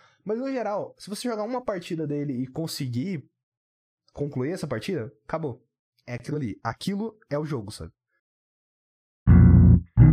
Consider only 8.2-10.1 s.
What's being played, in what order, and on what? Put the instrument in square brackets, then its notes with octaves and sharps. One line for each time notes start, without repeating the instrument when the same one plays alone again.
[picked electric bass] B1 F2 A#2
A#1 B2 D#3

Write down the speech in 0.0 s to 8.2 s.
Mas no geral, se você jogar uma partida dele e conseguir concluir essa partida, acabou. É aquilo ali. Aquilo é o jogo, sabe?